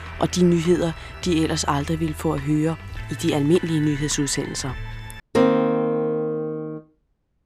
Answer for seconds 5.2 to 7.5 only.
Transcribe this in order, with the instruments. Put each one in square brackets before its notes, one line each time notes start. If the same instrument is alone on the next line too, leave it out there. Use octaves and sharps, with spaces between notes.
[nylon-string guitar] D#3 A#3 C4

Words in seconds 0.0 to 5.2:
og de nyheder, de ellers aldrig ville få at høre i de almindelige nyhedsudsendelser.